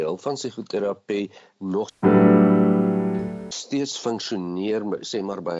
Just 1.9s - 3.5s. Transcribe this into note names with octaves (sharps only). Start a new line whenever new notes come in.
A2 F#3 G3 A3 D4 B4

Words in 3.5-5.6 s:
steeds funksioneer sê maar by